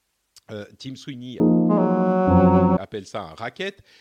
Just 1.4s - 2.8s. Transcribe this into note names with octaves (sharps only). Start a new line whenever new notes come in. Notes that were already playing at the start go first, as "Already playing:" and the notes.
Already playing: F3 A#3 D#4 G#4
G#3
F#3
F#2 F3 C4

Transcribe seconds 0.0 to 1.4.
Euh, Tim Sweeney